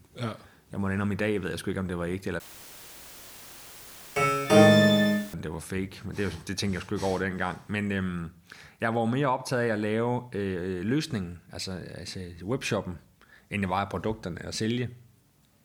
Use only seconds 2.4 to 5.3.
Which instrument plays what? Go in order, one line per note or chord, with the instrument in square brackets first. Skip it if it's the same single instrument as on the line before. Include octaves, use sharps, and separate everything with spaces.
[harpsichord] C#3 [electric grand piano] E6 C#7
[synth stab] A2 D#3 [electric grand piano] G#3 D4 [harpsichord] D#4 [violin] A6